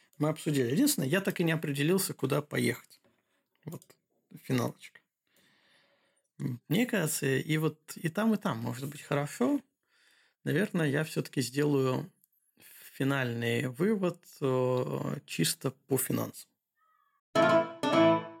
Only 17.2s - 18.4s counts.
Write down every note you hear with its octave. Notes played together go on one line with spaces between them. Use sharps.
A2 E3 A3 E4
F4
E4
D4
A2 E3 A3 E4